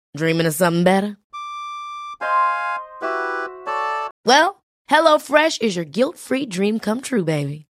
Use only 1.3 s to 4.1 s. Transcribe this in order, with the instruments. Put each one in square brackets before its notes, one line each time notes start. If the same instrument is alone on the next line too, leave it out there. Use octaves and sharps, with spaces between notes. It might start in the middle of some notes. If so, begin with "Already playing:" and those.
[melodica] D6
[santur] C5 D#5 C6 [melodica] F5 G#5
[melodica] E4 G4 B4 [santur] F#4 E5 F#5
[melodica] A4 D5 A5 [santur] C#5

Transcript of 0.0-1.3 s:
Dreaming of something better?